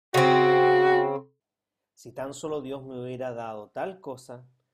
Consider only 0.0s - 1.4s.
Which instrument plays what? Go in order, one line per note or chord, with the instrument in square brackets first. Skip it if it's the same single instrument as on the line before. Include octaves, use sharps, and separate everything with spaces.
[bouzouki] C#3 C4 [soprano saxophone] F#4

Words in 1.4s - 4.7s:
Si tan solo Dios me hubiera dado tal cosa,